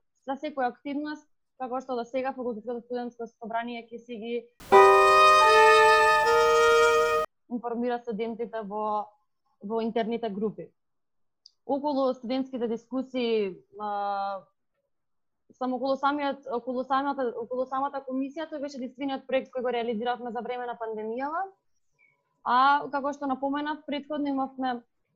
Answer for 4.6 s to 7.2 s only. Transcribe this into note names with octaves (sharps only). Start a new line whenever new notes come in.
G4 B4 C5 D#5 B5
A4 A5
A#4 D#5